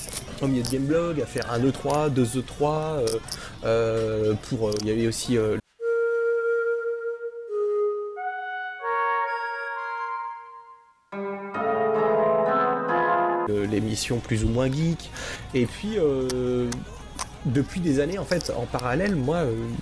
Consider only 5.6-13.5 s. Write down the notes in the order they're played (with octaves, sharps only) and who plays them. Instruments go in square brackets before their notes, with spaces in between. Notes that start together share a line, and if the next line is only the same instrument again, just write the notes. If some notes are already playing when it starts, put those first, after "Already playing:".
[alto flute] A#4
G#4
[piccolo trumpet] F#5
[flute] A#4 [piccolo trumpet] C#5
[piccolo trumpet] A#4 [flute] G#6
[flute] C6
[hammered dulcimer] G3
A2 C#3 D#5 F5
E3 G#3 E5 A#5
B3 C4
F3 F4 G#4 B5